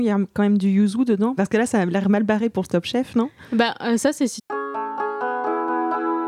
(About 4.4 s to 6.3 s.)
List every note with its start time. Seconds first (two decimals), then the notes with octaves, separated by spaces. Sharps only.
4.50 C#4 G#4
4.74 A3
4.98 C#4 G#4
5.21 B3
5.44 E4 G#4
5.68 B3
5.91 E4 G#4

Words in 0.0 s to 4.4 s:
il y a quand même du yuzu dedans? Parce que là, ça a l'air mal barré pour Stop Chef, non? Bah euh, ça c'est si